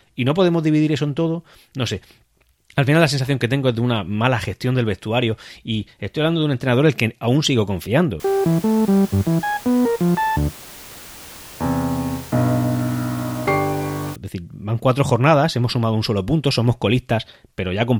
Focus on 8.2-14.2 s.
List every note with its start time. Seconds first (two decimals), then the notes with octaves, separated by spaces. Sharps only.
8.24 G4
8.46 E3
8.64 A3
8.88 G3
9.12 G2
9.27 E3
9.43 G#5
9.66 B3
9.85 A#4
10.01 F3
10.17 A5
10.37 D2
11.60 E2 C3
12.32 B1 G2 B2
13.47 G1 G4 D5 G5 C#6 C7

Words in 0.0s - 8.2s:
¿Y no podemos dividir eso en todo? No sé. Al final la sensación que tengo es de una mala gestión del vestuario y estoy hablando de un entrenador el que aún sigo confiando.